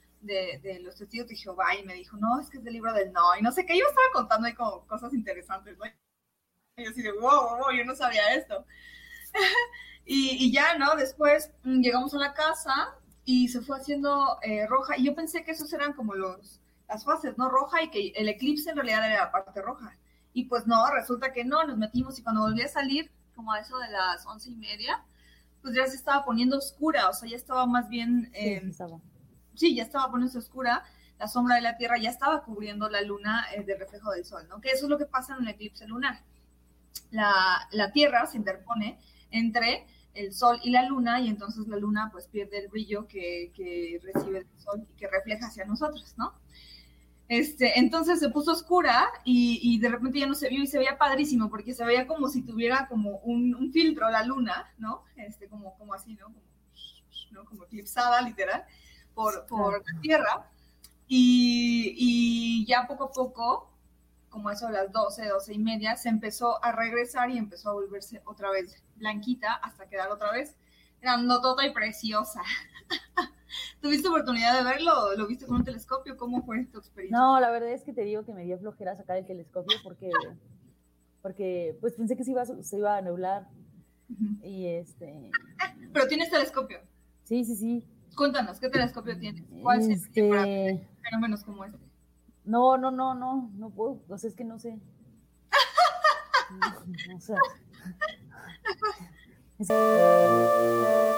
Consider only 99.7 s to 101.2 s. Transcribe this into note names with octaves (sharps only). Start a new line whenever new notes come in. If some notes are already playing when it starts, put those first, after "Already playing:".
Already playing: A3 D5
F3
A#2
A#2
A3